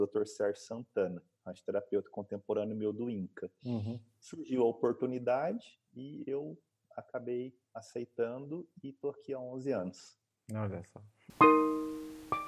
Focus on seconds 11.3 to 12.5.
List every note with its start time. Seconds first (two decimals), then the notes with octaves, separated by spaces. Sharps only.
11.41 D#4 A#4 C6 D#6
12.32 D6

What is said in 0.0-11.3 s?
Dr. Sérgio Santana, terapeuta contemporâneo meu do INCA. Uhum. Surgiu a oportunidade e eu acabei aceitando e estou aqui há 11 anos. Olha só.